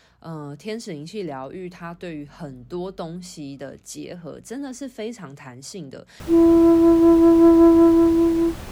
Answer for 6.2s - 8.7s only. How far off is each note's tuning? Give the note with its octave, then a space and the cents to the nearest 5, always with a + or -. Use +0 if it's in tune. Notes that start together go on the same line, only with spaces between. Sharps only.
E4 +15